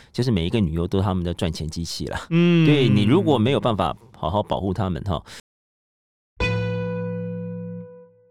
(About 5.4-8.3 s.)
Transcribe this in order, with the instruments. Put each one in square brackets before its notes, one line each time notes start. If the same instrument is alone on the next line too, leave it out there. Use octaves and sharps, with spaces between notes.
[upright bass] A2 F3 [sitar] B4